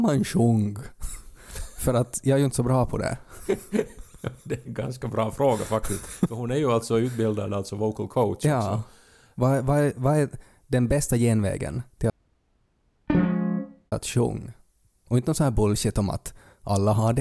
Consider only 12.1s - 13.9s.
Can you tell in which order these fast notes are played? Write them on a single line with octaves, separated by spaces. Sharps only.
D4 F3 G#3 C#4